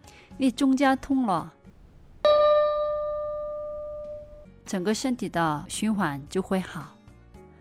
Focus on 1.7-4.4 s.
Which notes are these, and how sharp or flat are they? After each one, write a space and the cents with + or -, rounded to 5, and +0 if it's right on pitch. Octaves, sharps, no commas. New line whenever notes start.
D5 +30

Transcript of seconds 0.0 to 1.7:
因为中焦通了，